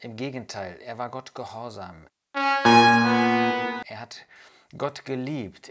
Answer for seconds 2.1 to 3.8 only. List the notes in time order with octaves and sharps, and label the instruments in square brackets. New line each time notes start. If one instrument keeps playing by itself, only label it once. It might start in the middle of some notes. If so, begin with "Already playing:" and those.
[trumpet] C#4
[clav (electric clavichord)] A#2 [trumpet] G#5
[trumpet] B3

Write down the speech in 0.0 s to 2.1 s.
Im Gegenteil, er war Gott gehorsam.